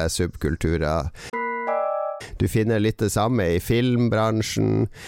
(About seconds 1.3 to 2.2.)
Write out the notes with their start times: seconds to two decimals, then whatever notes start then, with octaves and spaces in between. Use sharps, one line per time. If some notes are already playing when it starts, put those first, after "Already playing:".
1.33 A#3 A#4 B5 F#6 B6 C7
1.67 D5 D#5 G5 G#5 D6 E6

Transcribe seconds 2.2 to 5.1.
Du finner litt det samme i filmbransjen.